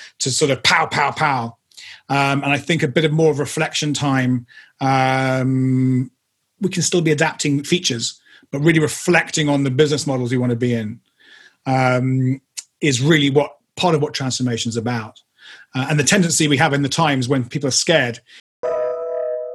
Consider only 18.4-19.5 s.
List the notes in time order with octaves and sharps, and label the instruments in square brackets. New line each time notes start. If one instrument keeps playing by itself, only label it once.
[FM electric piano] B4 D#5 E5